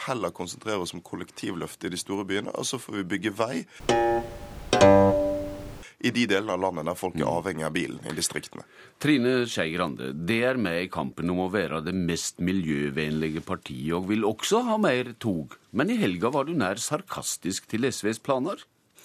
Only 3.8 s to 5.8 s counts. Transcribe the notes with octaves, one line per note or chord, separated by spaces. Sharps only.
A#2
G#2
G2